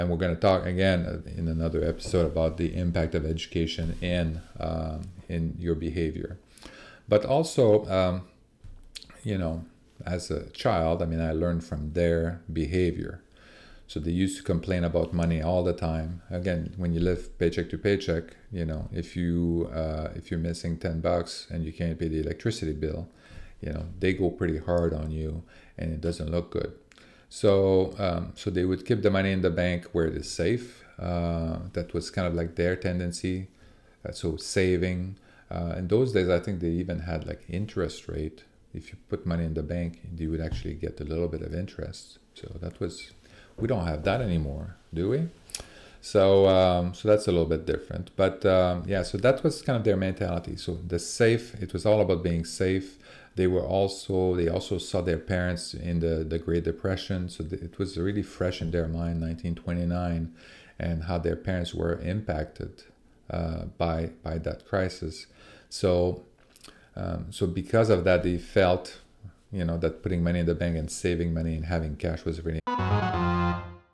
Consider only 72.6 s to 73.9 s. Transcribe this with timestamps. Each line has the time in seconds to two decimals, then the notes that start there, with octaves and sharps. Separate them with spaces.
72.67 B3
72.79 F#2
72.90 G#2
73.02 F#3
73.14 F2